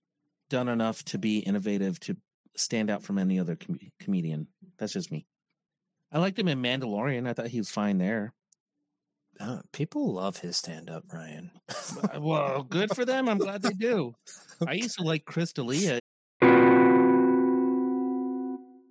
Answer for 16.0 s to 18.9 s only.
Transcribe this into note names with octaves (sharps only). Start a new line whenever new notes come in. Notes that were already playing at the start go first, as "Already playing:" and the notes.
C4 F4 F#4 B4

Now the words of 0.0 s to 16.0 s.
done enough to be innovative to stand out from any other com- comedian that's just me i liked him in mandalorian i thought he was fine there uh, people love his stand up, Ryan. well, good for them. I'm glad they do. I used to like Chris D'Elia